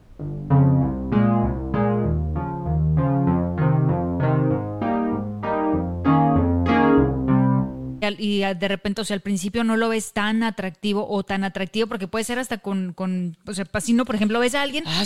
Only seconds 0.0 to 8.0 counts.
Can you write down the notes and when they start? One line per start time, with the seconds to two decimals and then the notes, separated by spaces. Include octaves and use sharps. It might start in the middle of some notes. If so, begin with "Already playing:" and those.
0.19 G1
0.50 F2 C#3
0.81 C2
1.12 A#2 G#3
1.43 C2
1.74 A#2 G#3
2.04 D#2
2.35 C#3 F3
2.65 D#2
2.97 C#3 F3
3.27 F2
3.58 C3 D#3
3.89 F2
4.20 C3 D#3
4.50 G#2
4.81 G3 A#3 D#4 G4
5.12 G#2
5.43 G3 A#3 D#4 G4
5.73 F2
6.04 D#3 A#3 C#4 G#4
6.36 F2
6.66 D#3 A#3 C#4 G#4
6.97 C2
7.28 C3 G3
7.58 C2